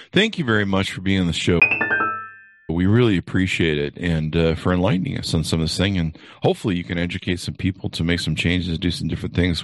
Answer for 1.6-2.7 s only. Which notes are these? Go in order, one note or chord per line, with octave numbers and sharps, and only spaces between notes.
D#7
E7
A6
G6
E6